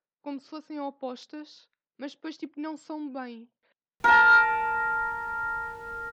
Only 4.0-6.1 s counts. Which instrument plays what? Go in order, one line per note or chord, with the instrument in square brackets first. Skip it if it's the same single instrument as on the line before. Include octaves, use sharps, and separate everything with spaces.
[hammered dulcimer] A#4 A5